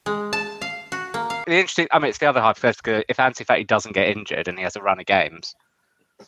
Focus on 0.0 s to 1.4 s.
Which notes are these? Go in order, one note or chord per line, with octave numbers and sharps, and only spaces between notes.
G#3
A5
F5
F#4
A#3
F5